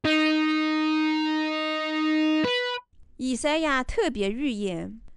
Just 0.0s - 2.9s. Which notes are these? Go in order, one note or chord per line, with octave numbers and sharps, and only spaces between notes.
D#4
B4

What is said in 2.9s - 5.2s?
以赛亚特别预言，